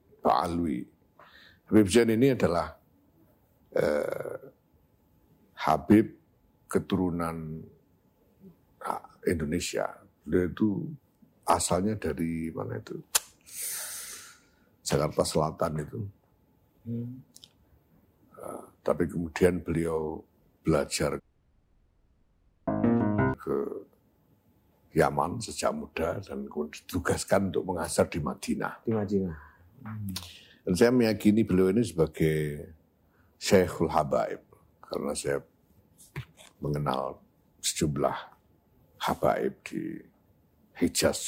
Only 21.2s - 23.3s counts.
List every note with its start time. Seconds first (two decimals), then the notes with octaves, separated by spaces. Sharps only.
22.67 G#1
22.84 A#2
23.00 G#2
23.18 C2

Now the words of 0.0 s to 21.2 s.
Ba'alwi. Habib Zain ini adalah uh, Habib keturunan uh, Indonesia. Beliau itu asalnya dari mana itu? Jakarta Selatan itu. Hmm tapi kemudian beliau belajar